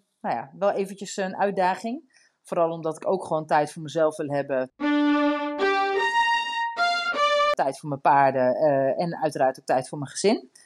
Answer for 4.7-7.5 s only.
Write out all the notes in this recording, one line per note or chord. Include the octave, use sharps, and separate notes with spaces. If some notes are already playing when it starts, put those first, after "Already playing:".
D4
G4
A#5
F5
D5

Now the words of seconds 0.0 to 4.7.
nou ja, wel eventjes een uitdaging. Vooral omdat ik ook gewoon tijd voor mezelf wil hebben.